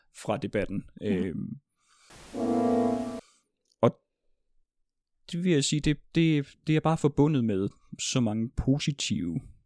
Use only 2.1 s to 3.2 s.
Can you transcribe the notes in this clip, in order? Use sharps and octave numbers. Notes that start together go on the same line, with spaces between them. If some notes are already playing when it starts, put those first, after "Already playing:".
A2 A#3 B3 C#4 E4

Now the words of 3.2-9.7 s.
og det vil jeg sige, det, det, det er bare forbundet med så mange positive